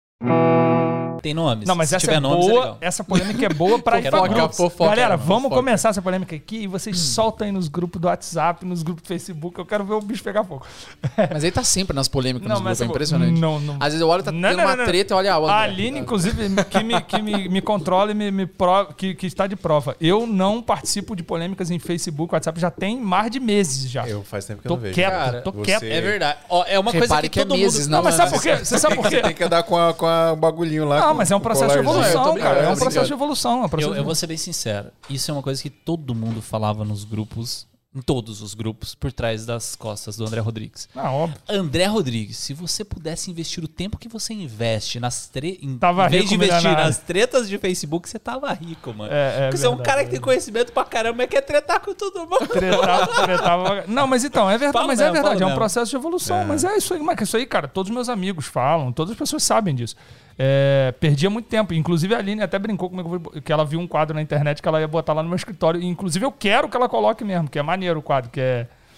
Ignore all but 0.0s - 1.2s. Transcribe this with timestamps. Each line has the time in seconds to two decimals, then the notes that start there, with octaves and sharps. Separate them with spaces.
0.22 B2 E3